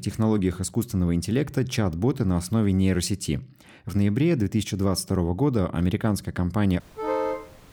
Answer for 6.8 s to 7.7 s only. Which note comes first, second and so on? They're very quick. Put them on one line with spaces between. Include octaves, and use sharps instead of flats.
A4 D#4 C5